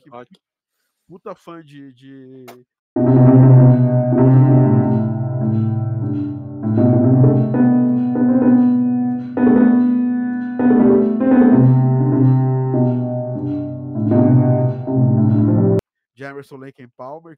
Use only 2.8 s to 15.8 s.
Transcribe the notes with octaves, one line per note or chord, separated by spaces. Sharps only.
B2
C3
B2
C3
C3
B2
B2
C3
D3
B2
A2
A2
A2
G2
A2
B2
B2
C3
D3
A3
B3
B3
C4
B3
B3
A3
B3
B3
A3
G3
A3
C4
B3
A3
C3
D3
C3
B2
G2
A2
D3
B2
C3
C3
A2
G2
A2
G2
A2
F3
G3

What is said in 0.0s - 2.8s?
Prog rock. Puta fã de, de,